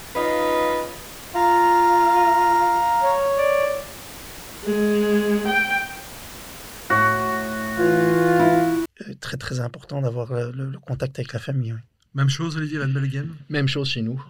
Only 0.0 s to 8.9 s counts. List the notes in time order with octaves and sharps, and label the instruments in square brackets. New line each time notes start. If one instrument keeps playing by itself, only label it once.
[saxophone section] C#4 D#4 F4 B4 D#5 F5
[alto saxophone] F4 [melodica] F5 A#5
[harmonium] C#5
[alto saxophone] D5
[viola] G#3
G5
[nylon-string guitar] A2 [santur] F#4
[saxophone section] E3 F4
[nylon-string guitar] E4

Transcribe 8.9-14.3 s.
très très important d'avoir le, contact avec la famille. Même chose, Olivier Van Bellegem Même chose chez nous.